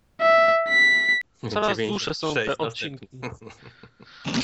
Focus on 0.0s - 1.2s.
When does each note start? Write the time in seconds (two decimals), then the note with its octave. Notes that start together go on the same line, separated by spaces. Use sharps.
0.21 E5
0.69 B6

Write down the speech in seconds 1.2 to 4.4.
Coraz dłuższe są te odcinki.